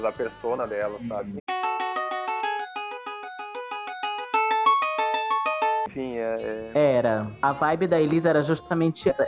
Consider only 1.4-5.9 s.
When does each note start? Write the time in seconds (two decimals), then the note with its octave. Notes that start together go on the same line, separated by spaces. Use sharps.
1.48 F#4
1.63 A4
1.80 F#4
1.96 D#5
2.11 F#4
2.28 A4
2.43 G#4
2.59 F#5
2.76 G#4
2.91 B4
3.06 G#4
3.23 F#5
3.39 G#4
3.55 B4
3.71 G#4
3.87 F#5
4.03 G#4
4.18 B4
4.34 A4
4.51 A5
4.66 C#6
4.82 D#5
4.98 A4
5.14 A5
5.30 C#6
5.46 D#5
5.62 A4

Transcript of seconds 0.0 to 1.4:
a persona dela, sabe?